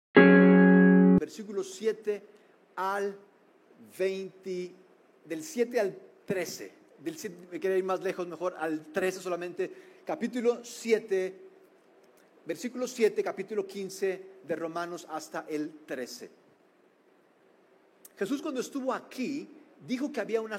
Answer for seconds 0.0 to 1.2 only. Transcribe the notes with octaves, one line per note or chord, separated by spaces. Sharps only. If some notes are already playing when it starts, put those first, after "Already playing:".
F#3 C#4 G#4